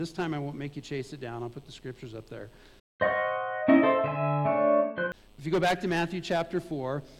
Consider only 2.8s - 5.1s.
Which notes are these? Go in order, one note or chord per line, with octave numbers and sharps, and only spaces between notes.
C5 D#5 F#5 C#6 F6
C#4 D#4 E4 D#5
A4 C5 E5
D3 E5 G#5
A3 D4 C#5
F3 C5 F#6